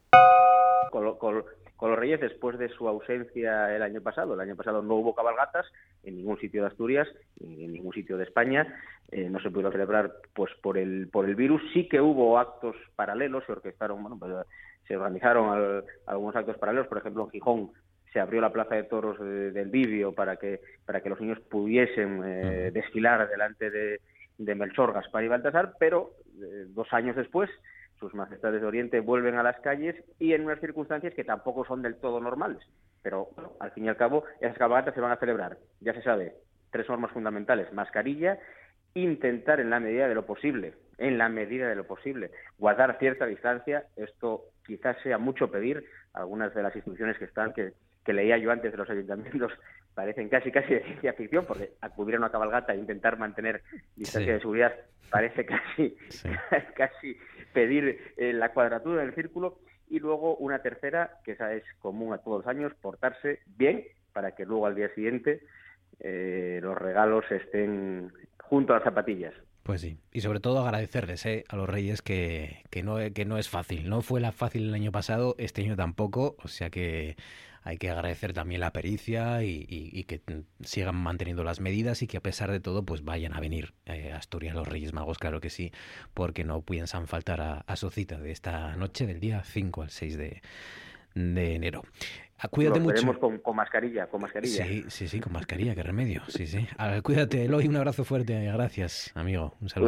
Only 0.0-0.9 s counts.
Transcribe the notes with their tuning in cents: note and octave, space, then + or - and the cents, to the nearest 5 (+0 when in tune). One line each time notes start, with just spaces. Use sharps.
C5 +0 F#5 -10 D#6 +0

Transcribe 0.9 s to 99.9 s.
Con, los Reyes después de su ausencia el año pasado. El año pasado no hubo cabalgatas en ningún sitio de Asturias, en ningún sitio de España. Eh, no se pudo celebrar pues por el por el virus. Sí que hubo actos paralelos, se orquestaron, bueno, pues, se organizaron algunos actos paralelos, por ejemplo en Gijón se abrió la plaza de toros del vídeo para que para que los niños pudiesen eh, desfilar delante de, de, Melchor, Gaspar y Baltasar, pero eh, dos años después sus majestades de Oriente vuelven a las calles y en unas circunstancias que tampoco son del todo normales. Pero al fin y al cabo, esas cabalgatas se van a celebrar, ya se sabe, tres normas fundamentales, mascarilla, intentar en la medida de lo posible, en la medida de lo posible, guardar cierta distancia, esto quizás sea mucho pedir, algunas de las instituciones que están, que que leía yo antes de los ayuntamientos parecen casi casi de ciencia ficción, porque acudir a una cabalgata e intentar mantener distancia de seguridad parece casi, casi pedir eh, la cuadratura del círculo. Y luego una tercera, que esa es común a todos los años, portarse bien para que luego al día siguiente eh, los regalos estén junto a las zapatillas. Pues sí, y sobre todo agradecerles eh, a los Reyes que, que, no, que no es fácil. No fue la fácil el año pasado, este año tampoco, o sea que hay que agradecer también la pericia y, que sigan manteniendo las medidas y que a pesar de todo pues vayan a venir eh, a Asturias los Reyes Magos, claro que sí, porque no piensan faltar a, su cita de esta noche del día 5 al 6 de, enero. Ah, cuídate mucho. Con, con, mascarilla, con mascarilla. Sí, sí, sí, con mascarilla, qué remedio. Sí, sí. Ah, cuídate, Eloy, un abrazo fuerte. Gracias, amigo. Un saludo.